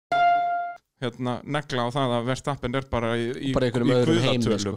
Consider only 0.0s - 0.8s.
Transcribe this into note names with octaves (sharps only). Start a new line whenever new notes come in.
F5